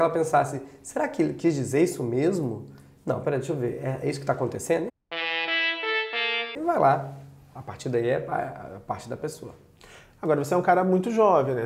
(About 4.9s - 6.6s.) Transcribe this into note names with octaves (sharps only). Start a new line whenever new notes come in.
E3
E4
A4
A#3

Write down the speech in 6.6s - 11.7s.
E vai lá. A partir daí é a parte da pessoa. Agora, você é um cara muito jovem, né?